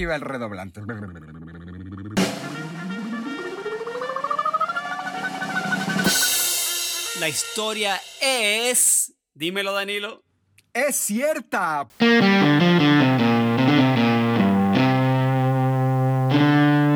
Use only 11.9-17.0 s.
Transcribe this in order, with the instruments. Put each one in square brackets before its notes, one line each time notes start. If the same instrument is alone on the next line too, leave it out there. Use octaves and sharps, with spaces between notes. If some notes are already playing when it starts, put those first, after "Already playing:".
[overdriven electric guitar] A#3
G3
D3
F3
D3
C3
A#2
C3
D3
C3
A#2
G2
C3
D3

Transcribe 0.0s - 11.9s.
va el redoblante. La historia es. Dímelo, Danilo. Es cierta,